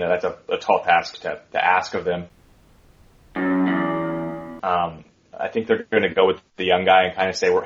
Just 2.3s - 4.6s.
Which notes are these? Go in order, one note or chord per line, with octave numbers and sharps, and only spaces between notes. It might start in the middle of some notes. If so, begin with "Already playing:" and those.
F#2
E2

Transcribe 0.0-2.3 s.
That's a, a tall task to, to ask of them.